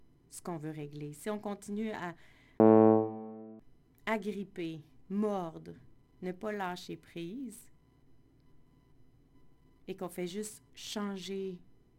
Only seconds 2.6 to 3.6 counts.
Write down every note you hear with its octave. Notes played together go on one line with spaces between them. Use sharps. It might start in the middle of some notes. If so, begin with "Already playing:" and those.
Already playing: A2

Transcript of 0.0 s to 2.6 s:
ce qu'on veut régler, si on continue à